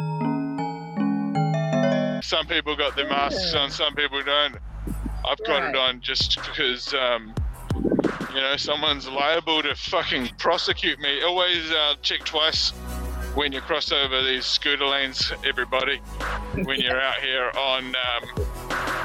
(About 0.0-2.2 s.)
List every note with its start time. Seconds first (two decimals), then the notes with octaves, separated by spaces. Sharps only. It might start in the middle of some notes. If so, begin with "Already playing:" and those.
Already playing: D#3 A#5
0.21 A#3 C#4
0.58 E3 G#5
0.97 G#3 C#4
1.35 D#3 G5
1.54 E5
1.72 G3 B3 E5
1.83 C#5
1.92 D#5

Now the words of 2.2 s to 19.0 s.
Some people got their masks on, some people don't. I've got it on just because. Um, you know, someone's liable to fucking prosecute me. Always uh, check twice when you cross over these scooter lanes, everybody when you're out here on um,